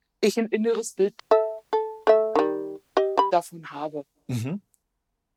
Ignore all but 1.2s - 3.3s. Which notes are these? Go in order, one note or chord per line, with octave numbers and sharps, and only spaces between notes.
A4 E5
A4
A3 E5
D#3 G3
G4 D#5
G3 B5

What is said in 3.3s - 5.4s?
davon habe. Mhm.